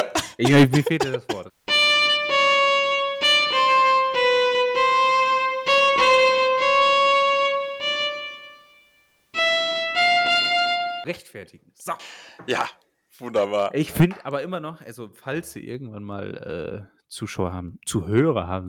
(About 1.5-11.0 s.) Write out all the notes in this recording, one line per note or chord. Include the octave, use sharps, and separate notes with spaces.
D5
C#5
D5
C5
B4
C5
C#5
C5
C#5
D5
E5
F5
F5